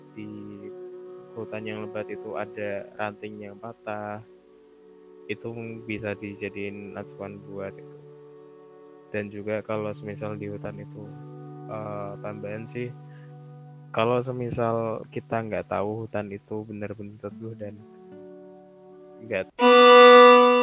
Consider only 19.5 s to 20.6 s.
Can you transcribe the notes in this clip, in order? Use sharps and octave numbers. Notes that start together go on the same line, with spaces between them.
B3 D6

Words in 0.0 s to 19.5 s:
di hutan yang lebat itu ada ranting yang patah, itu bisa dijadiin acuan buat itu. Dan juga kalau misal di hutan itu uh, tambahan sih kalau semisal kita nggak tahu hutan itu benar-benar teduh dan nggak